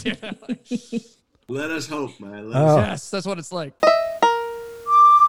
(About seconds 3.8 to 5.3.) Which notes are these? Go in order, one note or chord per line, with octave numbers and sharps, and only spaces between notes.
D#5 E5
A#4
D6